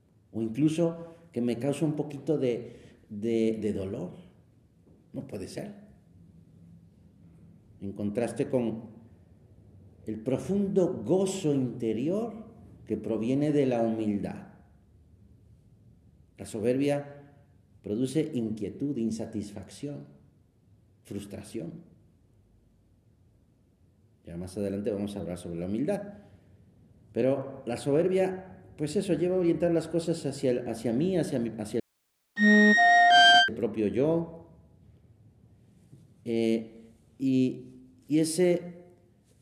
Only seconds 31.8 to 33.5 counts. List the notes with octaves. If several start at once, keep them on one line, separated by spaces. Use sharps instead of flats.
G#3 A#6
F5
G6